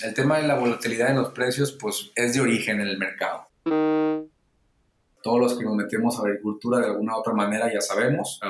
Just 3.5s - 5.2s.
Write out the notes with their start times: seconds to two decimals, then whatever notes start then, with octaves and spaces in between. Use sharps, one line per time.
3.66 E3
3.70 D#3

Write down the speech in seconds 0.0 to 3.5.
El tema de la volatilidad en los precios, pues es de origen en el mercado.